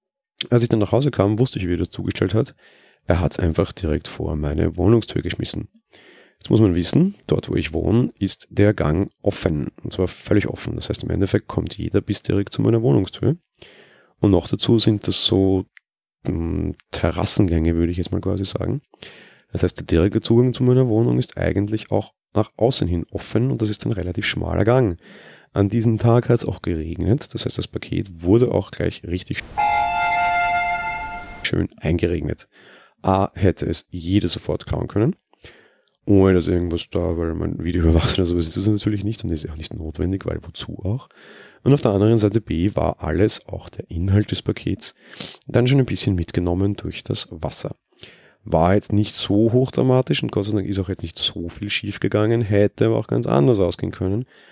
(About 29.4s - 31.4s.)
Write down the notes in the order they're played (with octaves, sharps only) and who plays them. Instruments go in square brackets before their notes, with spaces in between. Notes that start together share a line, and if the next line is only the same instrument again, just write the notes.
[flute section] F5 A5 [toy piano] G#5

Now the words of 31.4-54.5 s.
schön eingeregnet. A, hätte es jeder sofort klauen können, ohne dass irgendwas da, weil mein Video überwacht oder so ist es natürlich nicht und ist auch nicht notwendig, weil wozu auch. Und auf der anderen Seite B war alles, auch der Inhalt des Pakets, dann schon ein bisschen mitgenommen durch das Wasser. War jetzt nicht so hochdramatisch und Gott sei Dank ist auch jetzt nicht so viel schief gegangen, hätte aber auch ganz anders ausgehen können